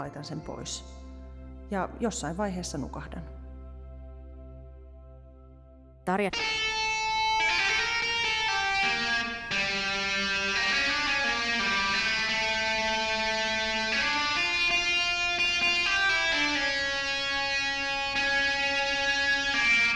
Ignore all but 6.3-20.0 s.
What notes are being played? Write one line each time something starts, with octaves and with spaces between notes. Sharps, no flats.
A#4
A4
E4
F4
G4
A4
A#4
A#4
A4
G4
A#3
G3
A#3
C#4
D4
C#4
A#3
G3
A3
A3
C#4
D4
F4
F4
F4
F4
G4
E4
D4
C#4
C#4
A#3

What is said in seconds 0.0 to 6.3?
laitan sen pois. Ja jossain vaiheessa nukahdan. Tarja